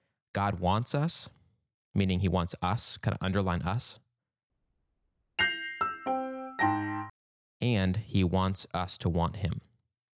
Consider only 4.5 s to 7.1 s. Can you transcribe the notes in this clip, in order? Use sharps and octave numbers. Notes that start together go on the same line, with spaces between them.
G6 A#6 C7 F7
E6
C4 G5
G#2 G5 A5 A#6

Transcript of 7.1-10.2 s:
and He wants us to want Him.